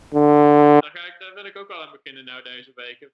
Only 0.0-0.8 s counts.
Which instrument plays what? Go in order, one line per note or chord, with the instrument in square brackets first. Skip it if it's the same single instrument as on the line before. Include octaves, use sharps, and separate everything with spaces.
[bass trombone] D3